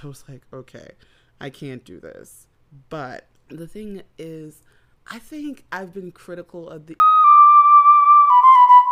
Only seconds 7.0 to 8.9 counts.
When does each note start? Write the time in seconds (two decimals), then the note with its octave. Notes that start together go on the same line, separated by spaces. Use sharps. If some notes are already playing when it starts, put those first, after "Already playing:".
Already playing: D#6
7.24 D6
8.30 B5
8.42 C6
8.55 B5
8.68 B5